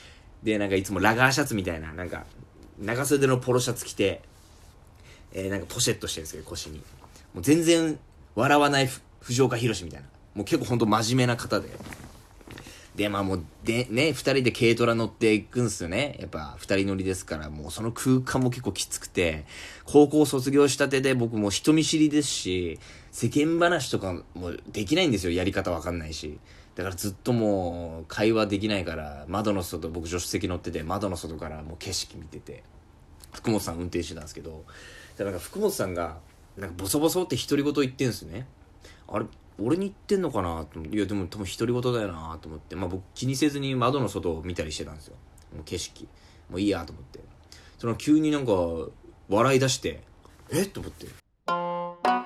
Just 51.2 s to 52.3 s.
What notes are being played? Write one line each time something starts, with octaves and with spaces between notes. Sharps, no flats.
F3 F4
F#3 B3 F#4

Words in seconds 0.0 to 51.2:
で、なんかいつもラガーシャツみたいな、なんか長袖のポロシャツ着て、えー、なんかポシェットしてるんですけど、腰に。もう全然笑わない藤岡弘みたいな。もう結構ほんと真面目な方で。で、まあもう、で、ね、二人で軽トラ乗っていくんすよね。やっぱ、二人乗りですから、もうその空間も結構きつくて、高校卒業したてで僕も人見知りですし、世間話とかもできないんですよ。やり方わかんないし。だからずっともう、会話できないから、窓の外、僕助手席乗ってて、窓の外からもう景色見てて、福本さん運転してたんですけど、だから福本さんが、なんかボソボソって独り言言ってんすね。あれ、俺に言ってんのかなと思って。いやでも多分独り言だよなと思って。まあ僕気にせずに窓の外を見たりしてたんですよ。もう景色。もういいやと思って。その急になんか笑い出してえっと思って。